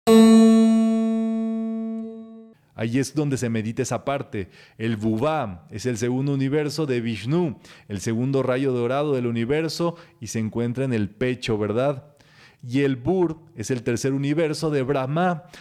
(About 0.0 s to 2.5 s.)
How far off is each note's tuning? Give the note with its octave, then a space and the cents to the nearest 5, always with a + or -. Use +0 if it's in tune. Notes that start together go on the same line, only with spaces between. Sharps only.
A3 +30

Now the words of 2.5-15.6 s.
Ahí es donde se medita esa parte. El Vuvá es el segundo universo de Vishnu, el segundo rayo dorado del universo y se encuentra en el pecho, ¿verdad? Y el Bur es el tercer universo de Brahma,